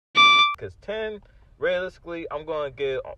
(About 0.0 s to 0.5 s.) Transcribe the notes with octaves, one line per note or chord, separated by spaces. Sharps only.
D6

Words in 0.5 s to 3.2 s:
Because 10, realistically, I'm going to get